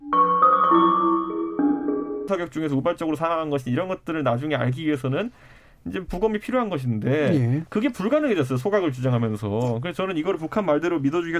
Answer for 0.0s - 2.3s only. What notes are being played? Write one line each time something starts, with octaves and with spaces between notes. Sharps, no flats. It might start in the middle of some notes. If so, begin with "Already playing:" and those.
Already playing: D4
B4 C#6
C5 D#6
D6
C#6
E4 D6
E4
G#4
D4
G#4